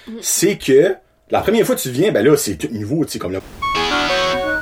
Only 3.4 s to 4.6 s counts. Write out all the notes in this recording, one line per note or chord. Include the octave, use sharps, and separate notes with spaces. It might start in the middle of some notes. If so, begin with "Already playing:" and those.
C#6
B3 E4 G#4 G#5
D4 F#4 C#6 F6
F#4 C#5 G6
D#4 F#6